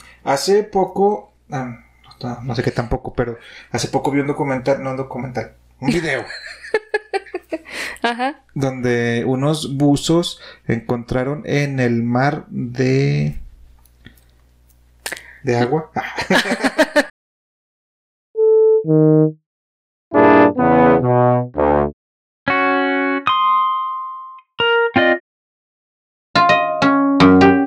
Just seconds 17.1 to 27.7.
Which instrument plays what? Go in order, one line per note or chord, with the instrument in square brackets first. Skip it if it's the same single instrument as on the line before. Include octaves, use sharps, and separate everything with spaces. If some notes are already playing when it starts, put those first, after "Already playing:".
[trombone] A4
D#3
[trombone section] G2 A#2 D4 E4 G#4
E2 C#3 B3
B2
D2
[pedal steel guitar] C#4 F#4
C6 D#6
A#4
C4 F4 D5 D#5
[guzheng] F4
D#5
C#4
F#2
G4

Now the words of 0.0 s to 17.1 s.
Hace poco, ah, no, no sé qué tampoco, pero hace poco vi un documental, no un documental, un video. Ajá. donde unos buzos encontraron en el mar de de agua.